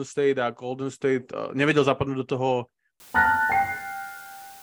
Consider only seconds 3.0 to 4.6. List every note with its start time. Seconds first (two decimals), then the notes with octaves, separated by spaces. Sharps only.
3.14 A5 F6 F#6 A6 A#6
3.49 G5 C7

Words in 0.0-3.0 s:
State a Golden State eh, nevedel zapadnúť do toho